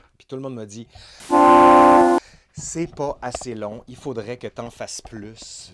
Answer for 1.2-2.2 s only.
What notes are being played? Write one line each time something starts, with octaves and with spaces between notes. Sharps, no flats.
C4 D4 F4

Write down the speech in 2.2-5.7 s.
c'est pas assez long, il faudrait que tu en fasses plus.